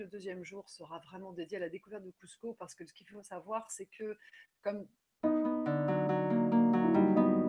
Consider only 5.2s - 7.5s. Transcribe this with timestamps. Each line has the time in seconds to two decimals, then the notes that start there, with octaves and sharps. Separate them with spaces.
5.23 B3 D#4
5.45 B3
5.66 D3
5.88 F#3
6.09 F#3
6.30 A#3
6.52 A#3
6.73 F#3
6.84 E4
6.94 G3 D#4
7.16 B3 D#4